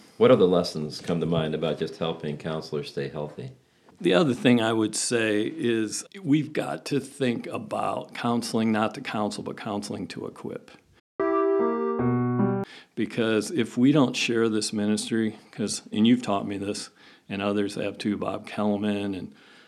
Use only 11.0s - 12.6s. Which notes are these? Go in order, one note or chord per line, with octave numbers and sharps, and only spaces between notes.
E4 G4
A#3
B2
G3